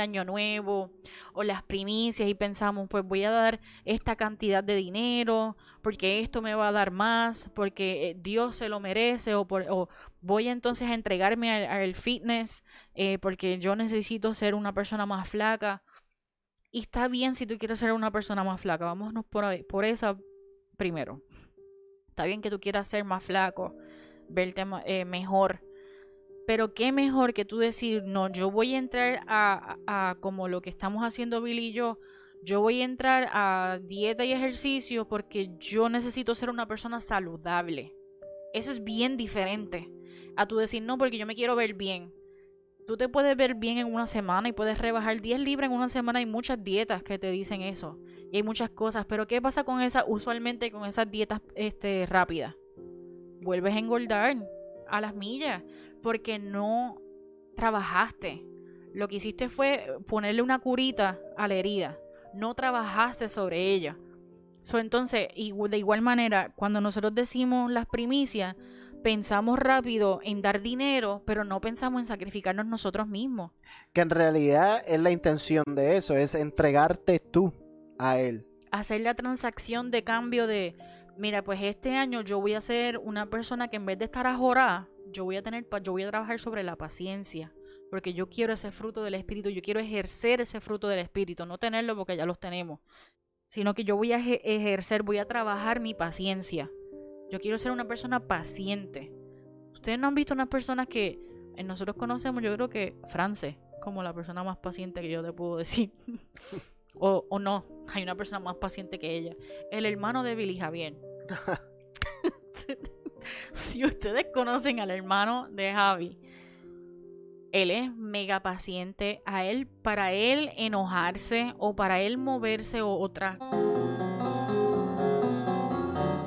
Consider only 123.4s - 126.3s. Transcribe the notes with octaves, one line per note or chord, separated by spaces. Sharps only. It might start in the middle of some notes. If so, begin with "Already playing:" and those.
Already playing: C4
F3 G#3
B2
F#3
B3
B2 C4
G#3 C4
F#2
C#3 F#3
B2 B3
F#3 C4
F2 C#4
D3 F#3 D#4